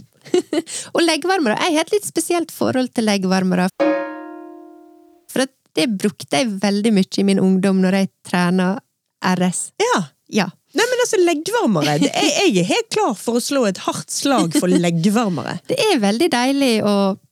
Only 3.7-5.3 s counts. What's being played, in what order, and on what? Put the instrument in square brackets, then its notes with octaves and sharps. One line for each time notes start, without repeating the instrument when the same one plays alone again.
[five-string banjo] D#4 F4 C#5